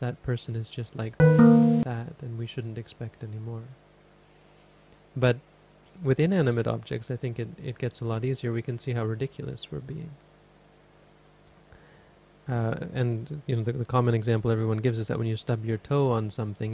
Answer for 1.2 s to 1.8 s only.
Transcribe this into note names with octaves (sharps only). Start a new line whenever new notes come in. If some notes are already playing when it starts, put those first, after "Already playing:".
Already playing: D#3 B4
A#3